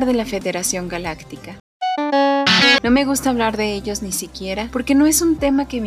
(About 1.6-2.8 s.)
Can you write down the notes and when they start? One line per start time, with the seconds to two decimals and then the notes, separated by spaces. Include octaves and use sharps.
1.82 F#5
1.97 D4
2.12 C#4
2.47 F#3 A3
2.62 B3 C#4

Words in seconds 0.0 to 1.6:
de la Federación Galáctica.